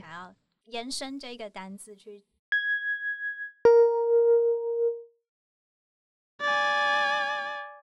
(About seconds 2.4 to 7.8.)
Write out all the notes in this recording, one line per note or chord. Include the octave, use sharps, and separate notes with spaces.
G#6
A#4
D5 G#5